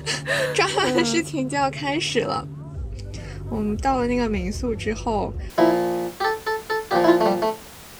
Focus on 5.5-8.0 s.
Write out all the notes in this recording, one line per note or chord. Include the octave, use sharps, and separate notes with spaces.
A#2 F3 E4
G4
A4
A4
A4
A#2 F3 G4
E4
F4
A3
G3
A3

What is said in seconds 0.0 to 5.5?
抓马的事情就要开始了。我们到了那个民宿之后，